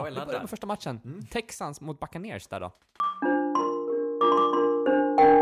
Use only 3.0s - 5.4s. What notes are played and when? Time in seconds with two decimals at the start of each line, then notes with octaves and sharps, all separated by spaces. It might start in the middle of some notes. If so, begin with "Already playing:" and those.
Already playing: D6
3.22 D4 F4 C5
3.55 F4 A#4 C6
3.88 D4 G4 A#4
4.21 D4 F4 A#4 D6
4.32 C6
4.37 D6
4.53 D4 F4 A#4 C6
4.86 D4 G4 C5
5.18 D4 A#4 G5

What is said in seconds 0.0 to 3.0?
Jag är Vi börjar laddad. med första matchen. Mm. Texans mot Buccaneers där då.